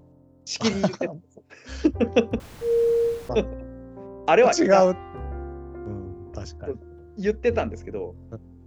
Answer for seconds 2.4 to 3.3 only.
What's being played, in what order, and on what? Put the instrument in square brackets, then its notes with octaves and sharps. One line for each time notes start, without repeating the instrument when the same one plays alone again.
[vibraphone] A#4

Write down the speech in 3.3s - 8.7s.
あれは違う。うん、確かに。言ってたんですけど、